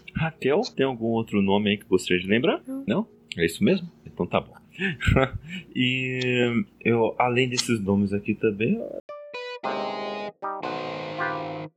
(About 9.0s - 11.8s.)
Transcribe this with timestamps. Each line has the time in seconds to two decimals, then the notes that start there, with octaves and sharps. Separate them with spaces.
9.09 D5
9.34 B4
9.64 G1 D#2 C3 G#4 D#5
10.42 G3 D#4 G4
10.63 B1 D#3 C5 F#5
11.18 F4 G4 B4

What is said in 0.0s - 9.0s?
Raquel, tem algum outro nome aí que gostaria de lembrar? Não. É isso mesmo? Então tá bom. e eu, além desses nomes aqui também,